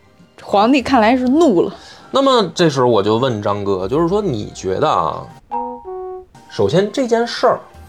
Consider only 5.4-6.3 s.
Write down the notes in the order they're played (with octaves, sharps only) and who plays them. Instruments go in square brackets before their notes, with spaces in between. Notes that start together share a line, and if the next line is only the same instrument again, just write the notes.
[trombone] B3 [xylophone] G#5 A#5
[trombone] F#4